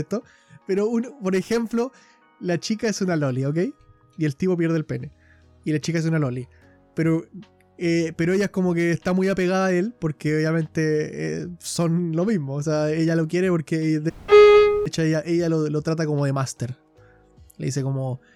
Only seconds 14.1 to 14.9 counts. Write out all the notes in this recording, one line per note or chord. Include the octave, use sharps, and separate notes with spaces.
G#4